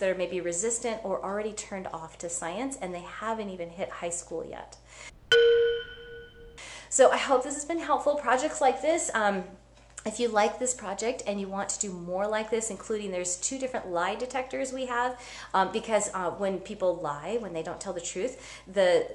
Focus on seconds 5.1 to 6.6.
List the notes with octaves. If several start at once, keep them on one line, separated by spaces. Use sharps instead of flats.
A#4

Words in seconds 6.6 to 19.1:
So I hope this has been helpful. Projects like this, um, if you like this project and you want to do more like this, including there's two different lie detectors we have, um, because uh, when people lie, when they don't tell the truth, the